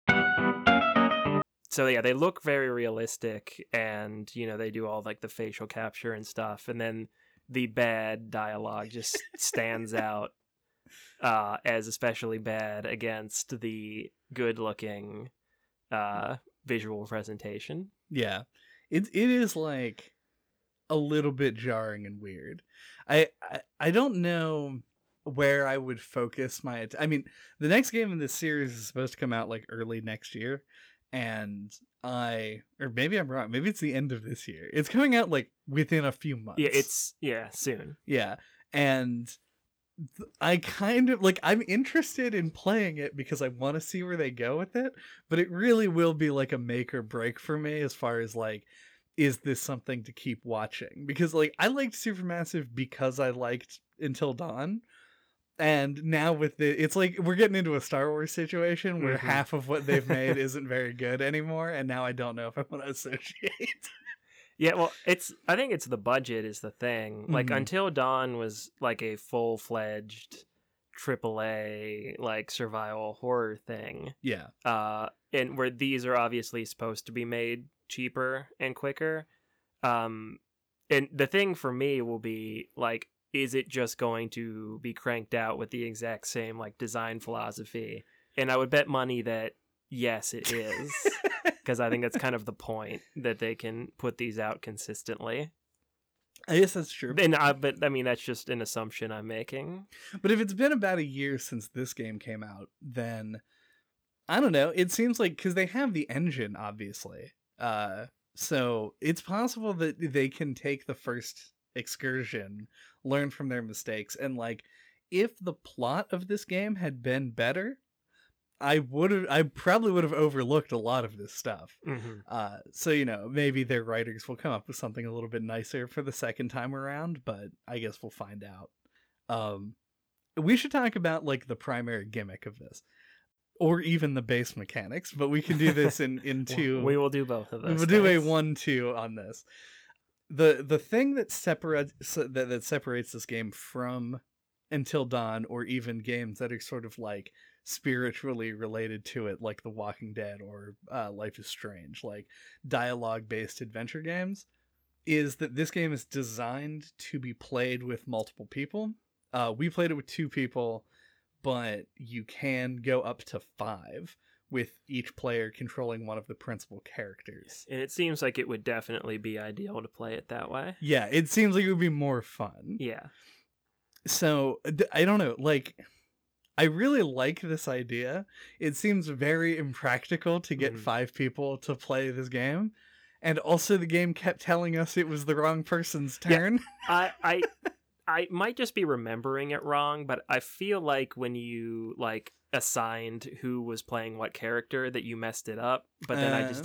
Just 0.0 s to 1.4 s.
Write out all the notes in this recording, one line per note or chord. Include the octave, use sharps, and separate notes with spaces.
E3 G3 B3 F#5
E3 G3 B3
F#3 A#3 C#4 F5
E5
F#3 A#3 C#4 D#5
D#5
D3 G3